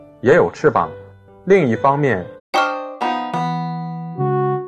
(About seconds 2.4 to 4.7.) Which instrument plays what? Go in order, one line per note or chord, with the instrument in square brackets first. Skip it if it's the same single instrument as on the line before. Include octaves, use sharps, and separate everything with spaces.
[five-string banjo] D4 C5 D#5 [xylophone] G5 C#6 F6
[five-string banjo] F3 B3 D#4
[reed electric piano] E3 [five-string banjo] B3
[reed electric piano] C#3 G#3 [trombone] F#4